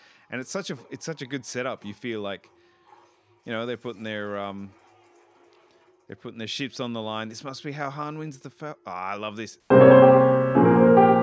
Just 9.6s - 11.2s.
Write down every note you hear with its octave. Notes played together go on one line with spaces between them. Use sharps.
C3 G3 A#3 C5
C#5
C5
G4
A#2 F3 A#3 G#4
A#4
C5
A#4
G4